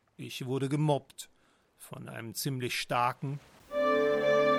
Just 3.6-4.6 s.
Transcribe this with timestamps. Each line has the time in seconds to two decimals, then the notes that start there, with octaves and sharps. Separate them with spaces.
3.72 D3 A3 C4 D5
4.20 D5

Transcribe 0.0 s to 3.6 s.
Ich wurde gemobbt von einem ziemlich starken,